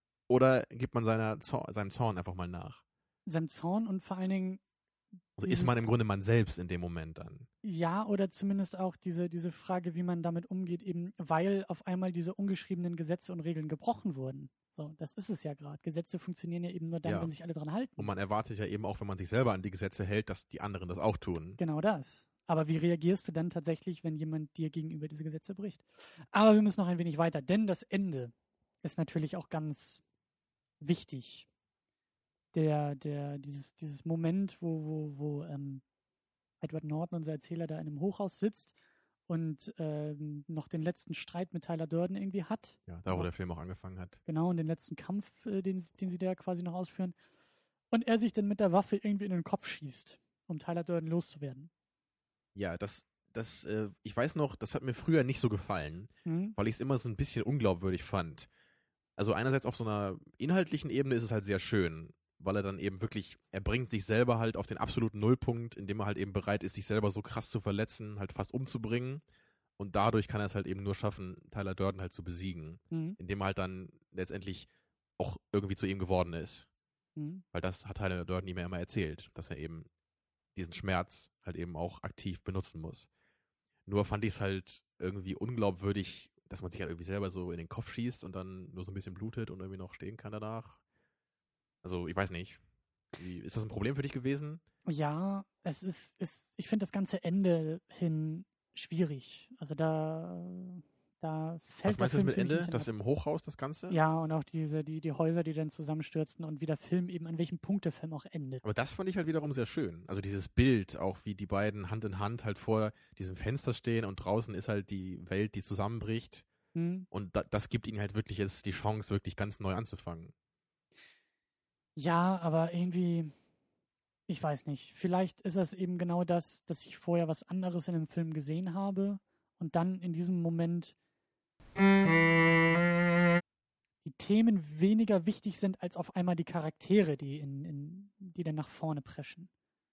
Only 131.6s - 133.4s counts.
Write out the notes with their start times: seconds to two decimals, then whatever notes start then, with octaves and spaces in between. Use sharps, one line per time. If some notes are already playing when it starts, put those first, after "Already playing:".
131.77 G3
132.09 E3
132.74 F3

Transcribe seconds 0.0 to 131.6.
oder gibt man seiner seinem Zorn einfach mal nach? Seinem Zorn und vor allen Dingen Also ist man im Grunde man selbst in dem Moment dann. Ja, oder zumindest auch diese, diese Frage, wie man damit umgeht, eben weil auf einmal diese ungeschriebenen Gesetze und Regeln gebrochen wurden. So, das ist es ja gerade. Gesetze funktionieren ja eben nur dann, Ja. wenn sich alle dran halten. Und man erwartet ja eben auch, wenn man sich selber an die Gesetze hält, dass die anderen das auch tun. Genau das. Aber wie reagierst du dann tatsächlich, wenn jemand dir gegenüber diese Gesetze bricht? Aber wir müssen noch ein wenig weiter, denn das Ende ist natürlich auch ganz wichtig. Der, der, dieses, dieses Moment, wo, wo, wo ähm, Edward Norton, unser Erzähler, da in einem Hochhaus sitzt und ähm, noch den letzten Streit mit Tyler Durden irgendwie hat. Ja, da wo der Film auch angefangen hat. Genau, und den letzten Kampf, äh, den, den sie da quasi noch ausführen. Und er sich dann mit der Waffe irgendwie in den Kopf schießt, um Tyler Durden loszuwerden. Ja, das, das, äh, ich weiß noch, das hat mir früher nicht so gefallen, Mhm. weil ich es immer so ein bisschen unglaubwürdig fand. Also einerseits auf so einer inhaltlichen Ebene ist es halt sehr schön, weil er dann eben wirklich, er bringt sich selber halt auf den absoluten Nullpunkt, indem er halt eben bereit ist, sich selber so krass zu verletzen, halt fast umzubringen. Und dadurch kann er es halt eben nur schaffen, Tyler Durden halt zu besiegen, Mhm. indem er halt dann letztendlich auch irgendwie zu ihm geworden ist. Mhm. Weil das hat Tyler Durden ihm ja immer erzählt, dass er eben diesen Schmerz halt eben auch aktiv benutzen muss. Nur fand ich es halt irgendwie unglaubwürdig, dass man sich halt irgendwie selber so in den Kopf schießt und dann nur so ein bisschen blutet und irgendwie noch stehen kann danach. Also, ich weiß nicht. Wie, ist das ein Problem für dich gewesen? Ja, es ist, ist ich finde das ganze Ende hin schwierig. Also da, da fällt Was meinst du mit Ende? Das im Hochhaus, das Ganze? Ja, und auch diese, die, die Häuser, die dann zusammenstürzen und wie der Film eben, an welchem Punkt der Film auch endet. Aber das fand ich halt wiederum sehr schön. Also dieses Bild, auch wie die beiden Hand in Hand halt vor diesem Fenster stehen und draußen ist halt die Welt, die zusammenbricht. Hm? Und da, das gibt ihnen halt wirklich jetzt die Chance, wirklich ganz neu anzufangen. Ja, aber irgendwie, ich weiß nicht. Vielleicht ist das eben genau das, dass ich vorher was anderes in dem Film gesehen habe und dann in diesem Moment